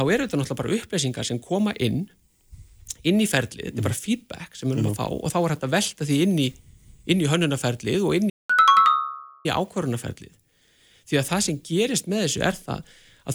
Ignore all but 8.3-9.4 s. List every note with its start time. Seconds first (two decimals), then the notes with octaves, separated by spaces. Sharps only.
8.49 F#6
8.59 E6
8.68 C#6
8.77 E6
8.86 D#6